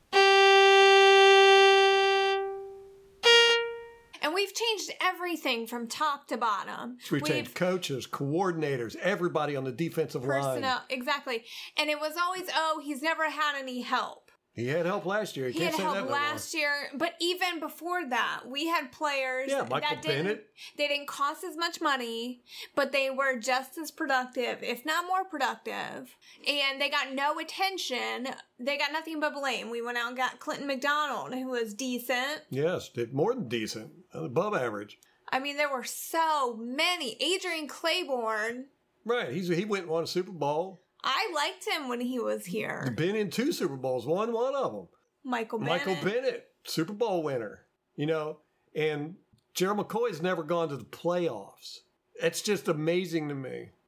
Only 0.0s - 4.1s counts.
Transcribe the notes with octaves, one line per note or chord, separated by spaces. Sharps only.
G4
A#4